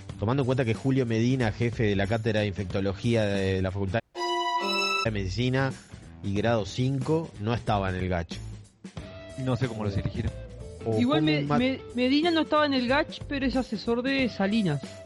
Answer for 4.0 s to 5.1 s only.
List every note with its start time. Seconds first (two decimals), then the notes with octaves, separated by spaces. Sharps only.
4.17 F4 B5
4.61 G3 E6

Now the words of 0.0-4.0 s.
Tomando en cuenta que Julio Medina, jefe de la cátedra de infectología de la Facultad